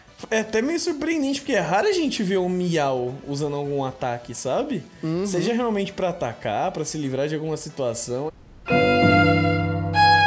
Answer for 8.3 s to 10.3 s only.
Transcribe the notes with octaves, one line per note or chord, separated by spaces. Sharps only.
G1 B3 F5 D#7
D2 G2 E3
G#5